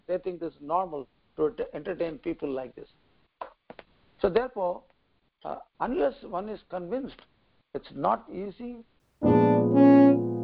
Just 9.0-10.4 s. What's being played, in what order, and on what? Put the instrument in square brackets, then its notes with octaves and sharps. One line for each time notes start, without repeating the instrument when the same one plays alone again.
[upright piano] A#2 F3 G#3 B3 [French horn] D4
[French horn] C#4